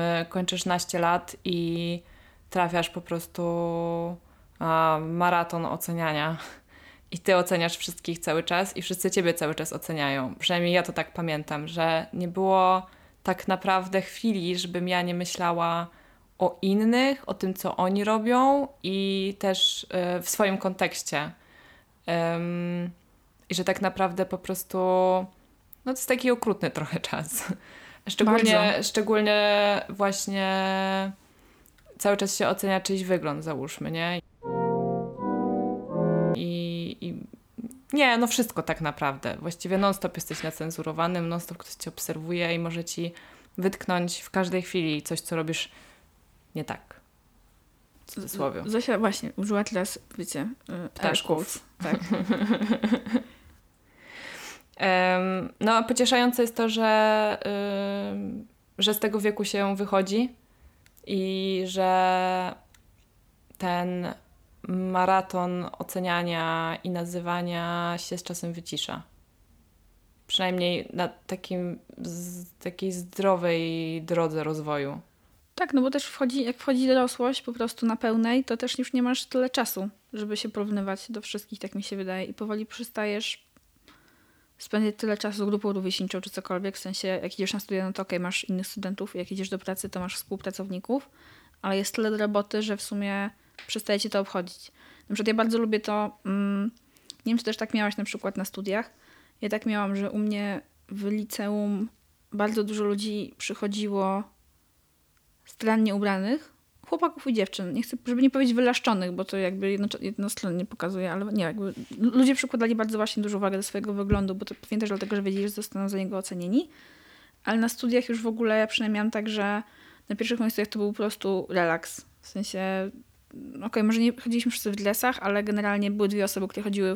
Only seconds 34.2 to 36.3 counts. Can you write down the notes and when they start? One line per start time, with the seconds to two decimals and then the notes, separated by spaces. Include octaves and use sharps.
34.44 C3 F3 A#3 A#4
35.17 A#2 G3 B3 D#4 B4
35.88 E3 G#3 B3 D4 F4 C5